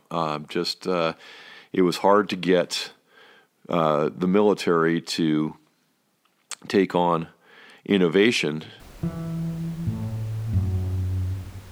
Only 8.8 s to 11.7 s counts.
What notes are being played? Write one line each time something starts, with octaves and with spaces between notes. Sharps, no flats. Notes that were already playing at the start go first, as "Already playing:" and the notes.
E3
A2
F#2